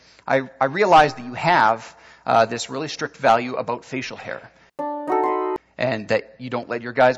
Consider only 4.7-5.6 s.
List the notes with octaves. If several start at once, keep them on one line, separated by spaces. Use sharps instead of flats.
D4
D#4 F#4 A4
D#5 B5 C6